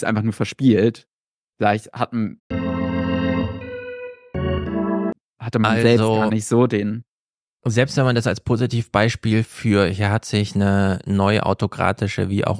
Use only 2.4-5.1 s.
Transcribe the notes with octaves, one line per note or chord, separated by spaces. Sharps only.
F2 G#2 A3 C4 C5 A#5
B4
E2 C#3 F#3 A3 F#4 C#5
G3 A3 E4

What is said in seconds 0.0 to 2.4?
einfach nur verspielt. Vielleicht hat,